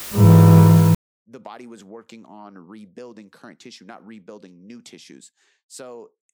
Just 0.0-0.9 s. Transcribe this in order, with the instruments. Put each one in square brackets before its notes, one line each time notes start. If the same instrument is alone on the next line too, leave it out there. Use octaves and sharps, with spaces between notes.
[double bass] G#2 E3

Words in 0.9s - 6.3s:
the body was working on rebuilding current tissue, not rebuilding new tissues. So